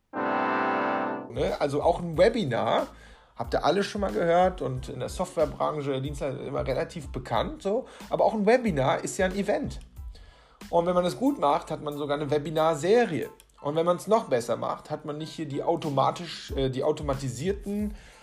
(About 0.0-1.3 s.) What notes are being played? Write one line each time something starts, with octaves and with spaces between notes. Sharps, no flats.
A2 C3 G3 B3 C4 D4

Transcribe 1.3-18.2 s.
Ne? Also auch ein Webinar Habt ihr alle schon mal gehört und in der Softwarebranche, Dienstleister immer relativ bekannt. So. Aber auch ein Webinar ist ja ein Event. Und wenn man es gut macht, hat man sogar eine Webinar-Serie. Und wenn man es noch besser macht, hat man nicht hier die automatisch, äh, die automatisierten